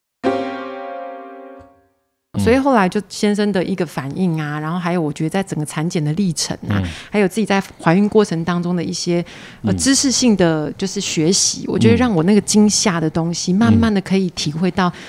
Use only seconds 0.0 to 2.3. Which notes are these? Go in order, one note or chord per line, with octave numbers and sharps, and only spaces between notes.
A#3 C4 C#4 G4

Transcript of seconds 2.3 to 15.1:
嗯所以后来就先生的一个反应啊，然后还有我觉得在整个产检的历程啊，嗯还有自己在怀孕过程当中的一些呃知识性的就是学习，我觉得让我那个惊吓的东西，慢慢的可以体会到